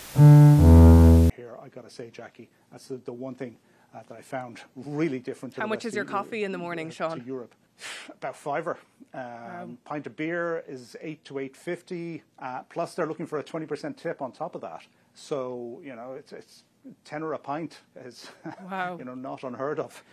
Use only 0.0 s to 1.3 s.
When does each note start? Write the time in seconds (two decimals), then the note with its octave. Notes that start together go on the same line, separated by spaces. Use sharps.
0.17 D3
0.62 E2